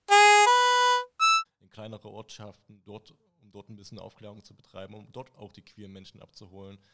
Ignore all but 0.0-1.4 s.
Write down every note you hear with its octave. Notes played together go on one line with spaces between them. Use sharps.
G#4
B4
E6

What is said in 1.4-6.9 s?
in kleinere Ortschaften, dort, um dort ein bisschen Aufklärung zu betreiben, um dort auch die queeren Menschen abzuholen,